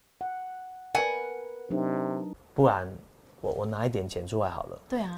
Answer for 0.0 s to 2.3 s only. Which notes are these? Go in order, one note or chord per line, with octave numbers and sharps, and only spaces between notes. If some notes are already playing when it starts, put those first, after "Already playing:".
F#5
A#4 B4 F#5 G#5
C3 F#3 D4 D#4